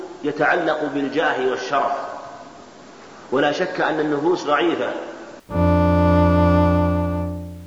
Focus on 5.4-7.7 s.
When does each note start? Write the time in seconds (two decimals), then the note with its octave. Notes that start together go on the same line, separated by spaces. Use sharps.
5.51 F2 D4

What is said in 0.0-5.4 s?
يتعلق بالجاه والشرف. ولا شك أن النفوس ضعيفة.